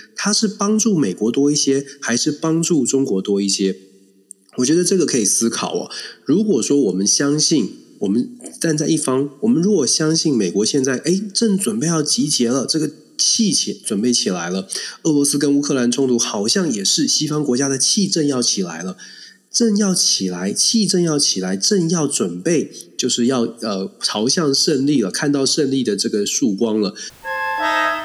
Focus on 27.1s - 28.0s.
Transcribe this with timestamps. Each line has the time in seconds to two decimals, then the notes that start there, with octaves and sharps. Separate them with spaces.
27.25 C5 A5 G#6
27.60 D#4 E5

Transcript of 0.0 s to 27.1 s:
它是帮助美国多一些，还是帮助中国多一些？我觉得这个可以思考哦。如果说我们相信，我们站在一方，我们如果相信美国现在哎正准备要集结了，这个。气起准备起来了，俄罗斯跟乌克兰冲突好像也是西方国家的气正要起来了，正要起来，气正要起来，正要准备，就是要呃朝向胜利了，看到胜利的这个曙光了。